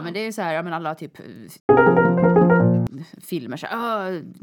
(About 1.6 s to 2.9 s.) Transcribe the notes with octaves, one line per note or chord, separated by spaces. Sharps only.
C3 G#4
A#4
F3 G#4
A#4
F3
C5
F3 A#4
G#4
F3
A#4
A#2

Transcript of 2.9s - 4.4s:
filmer, så här, ah,